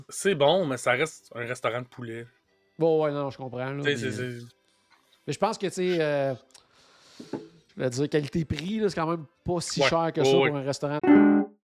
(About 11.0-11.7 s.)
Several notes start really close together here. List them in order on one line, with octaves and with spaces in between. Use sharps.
F#4 D4 G4 G#3